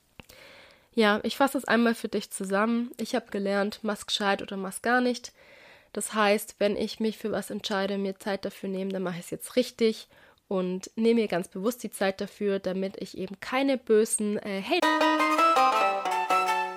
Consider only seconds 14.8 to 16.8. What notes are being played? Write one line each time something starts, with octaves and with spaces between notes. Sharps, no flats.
D#4 B5
D#4 B5
D#4 C6
D#6
E4 E6
C4 D#6
A3 E6
G3
F#3
A5
F#3 E6
A5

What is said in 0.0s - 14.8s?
Ja, ich fasse es einmal für dich zusammen. Ich habe gelernt, mach's gescheit oder mach's gar nicht. Das heißt, wenn ich mich für was entscheide, mir Zeit dafür nehme, dann mache ich es jetzt richtig und nehme mir ganz bewusst die Zeit dafür, damit ich eben keine bösen, äh, hey,